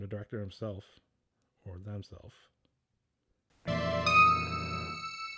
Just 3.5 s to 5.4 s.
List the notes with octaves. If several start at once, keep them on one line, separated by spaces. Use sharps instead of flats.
F2 A#2 E3 D5 E5 C6
D#6 E6 C#7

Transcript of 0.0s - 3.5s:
the director himself or themselves.